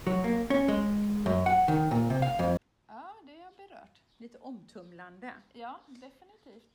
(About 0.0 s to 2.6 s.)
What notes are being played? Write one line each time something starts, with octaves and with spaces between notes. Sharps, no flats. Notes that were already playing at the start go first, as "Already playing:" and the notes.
F#3
A#3
C#4
G#3
F#2
F#5
D#3
A#2
C3
F5
F2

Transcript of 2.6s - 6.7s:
ja, det har berört. Lite omtumlande. Ja, definitivt.